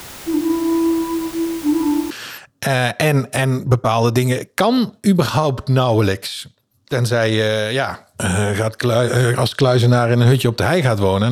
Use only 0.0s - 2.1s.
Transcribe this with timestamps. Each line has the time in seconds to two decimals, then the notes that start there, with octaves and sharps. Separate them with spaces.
0.27 E4
0.34 D4
0.41 E4
1.63 D4
1.73 E4
1.82 D4